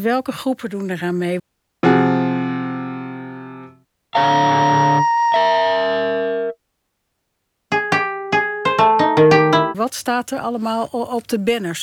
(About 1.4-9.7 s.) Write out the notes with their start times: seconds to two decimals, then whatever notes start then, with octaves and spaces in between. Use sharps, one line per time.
1.83 C3 F3 F#4 G#4
4.15 D3 C#5 F5 A#5
5.34 A#4 E5
7.72 G#4
7.92 G4
8.32 G#4
8.65 C5
8.79 A3
8.99 D#4
9.17 D#3
9.31 G4
9.53 E4